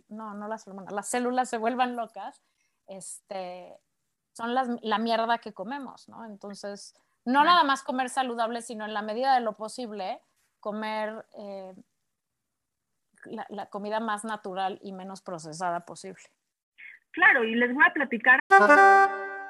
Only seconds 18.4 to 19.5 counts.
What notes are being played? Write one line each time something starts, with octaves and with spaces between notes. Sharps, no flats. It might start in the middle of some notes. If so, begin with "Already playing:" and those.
G4
G#3
D4
G4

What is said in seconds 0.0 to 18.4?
no, no las hormonas, las células se vuelvan locas, este, son la mierda que comemos, ¿no? Entonces, no nada más comer saludable, sino en la medida de lo posible, comer eh, la, comida más natural y menos procesada posible. Claro, y les voy a platicar